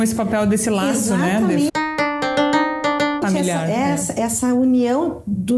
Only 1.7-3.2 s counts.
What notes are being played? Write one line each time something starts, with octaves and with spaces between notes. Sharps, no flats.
D#4
D4
C4
D4
D#4
D4
D4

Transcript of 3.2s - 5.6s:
Familiar. Essa, essa, essa união do,